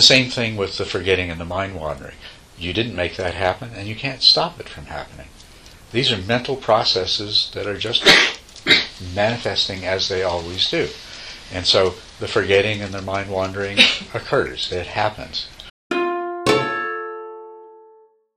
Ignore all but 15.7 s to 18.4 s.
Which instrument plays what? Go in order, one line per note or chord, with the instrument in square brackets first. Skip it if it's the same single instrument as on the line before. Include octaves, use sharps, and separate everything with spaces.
[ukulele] F4
[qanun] A4 C#5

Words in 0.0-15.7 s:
same thing with the forgetting and the mind wandering. You didn't make that happen, and you can't stop it from happening. These are mental processes that are just manifesting as they always do. And so the forgetting and the mind wandering occurs. It happens.